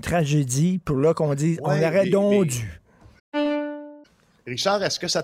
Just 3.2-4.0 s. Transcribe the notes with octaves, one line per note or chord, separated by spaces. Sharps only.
D4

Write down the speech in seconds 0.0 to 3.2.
tragédie pour là qu'on dise on aurait donc dû.